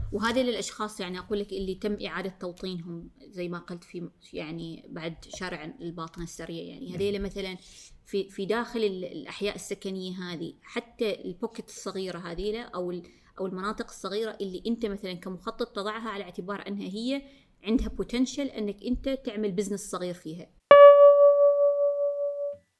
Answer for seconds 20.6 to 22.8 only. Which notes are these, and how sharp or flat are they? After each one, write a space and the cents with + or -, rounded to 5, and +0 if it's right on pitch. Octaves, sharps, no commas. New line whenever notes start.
D5 -45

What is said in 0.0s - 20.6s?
وهذا للأشخاص يعني أقول لك اللي تم إعادة توطينهم زي ما قلت في يعني بعد شارع الباطنة السريه يعني. هذيلا مثلا في في داخل ال- الأحياء السكنية هذه حتى ال pocket الصغيرة هذيلا أو أو المناطق الصغيرة اللي أنت مثلا كمخطط تضعها على اعتبار أنها هي عندها potential أنك أنت تعمل business صغير فيها.